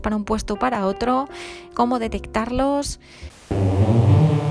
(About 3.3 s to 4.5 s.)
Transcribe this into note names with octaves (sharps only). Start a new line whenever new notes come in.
G2
F#2
G2
A2
A#2
G2
D3
D#3
D3